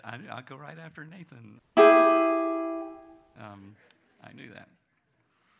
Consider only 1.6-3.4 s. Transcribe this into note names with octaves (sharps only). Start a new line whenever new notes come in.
E4 G4 G#4 G5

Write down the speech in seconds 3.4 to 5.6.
Um, I knew that.